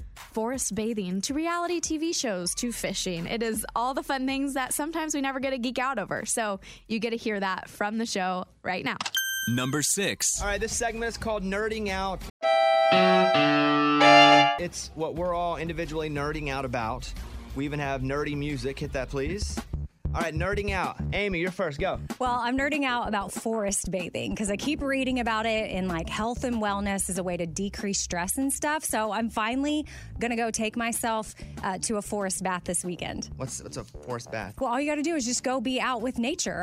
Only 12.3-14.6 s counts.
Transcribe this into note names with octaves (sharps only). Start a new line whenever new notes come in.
E5 G5
F#3
D3
D5 F5 G#5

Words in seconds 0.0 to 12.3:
forest bathing to reality TV shows to fishing. It is all the fun things that sometimes we never get to geek out over. So you get to hear that from the show right now. Number six. All right, this segment is called Nerding Out.